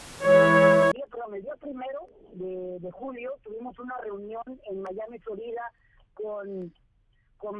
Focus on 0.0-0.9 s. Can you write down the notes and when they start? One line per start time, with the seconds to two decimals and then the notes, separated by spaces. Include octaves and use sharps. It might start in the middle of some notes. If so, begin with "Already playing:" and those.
0.23 E3 G#3 E4 C#5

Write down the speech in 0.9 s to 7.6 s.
día, perdón, el día primero de, julio tuvimos una reunión en Miami, Florida, con, con